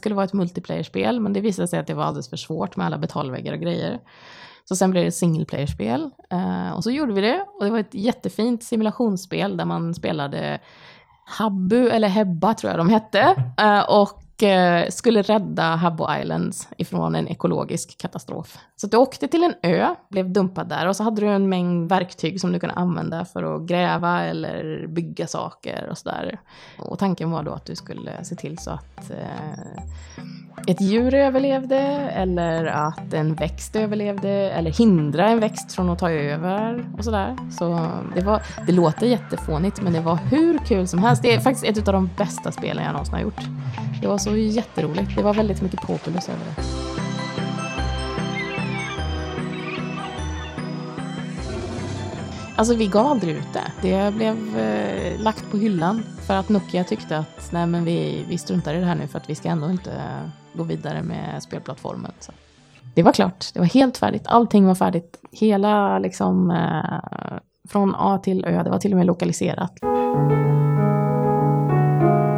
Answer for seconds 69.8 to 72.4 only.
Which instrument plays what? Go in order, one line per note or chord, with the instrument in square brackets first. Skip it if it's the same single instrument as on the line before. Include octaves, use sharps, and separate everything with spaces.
[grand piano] B3 G#4
D3
A4
D3
G#3
B3
G#4
D3
D3 F#4
G#3 F4